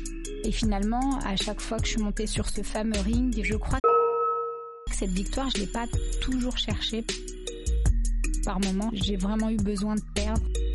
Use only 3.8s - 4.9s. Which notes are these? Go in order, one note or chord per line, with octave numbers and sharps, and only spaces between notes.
A#4 A#5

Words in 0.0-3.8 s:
Et finalement, à chaque fois que je suis montée sur ce fameux ring, je crois